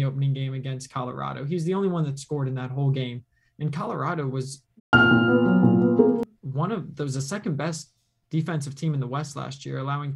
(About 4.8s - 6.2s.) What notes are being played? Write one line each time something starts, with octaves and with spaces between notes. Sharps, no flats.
A#2 F6
A#2
B3
F#3
A#2
B3
A#3